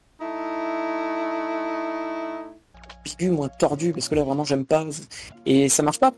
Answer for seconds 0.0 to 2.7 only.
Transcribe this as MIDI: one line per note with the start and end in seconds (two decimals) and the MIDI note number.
0.20 2.53 57
0.20 2.53 63
0.20 2.53 64